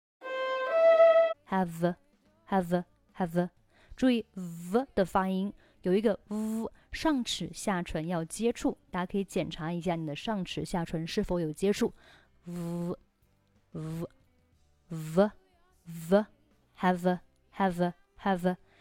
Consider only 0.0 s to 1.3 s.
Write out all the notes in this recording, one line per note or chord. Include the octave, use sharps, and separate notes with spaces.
C5
E5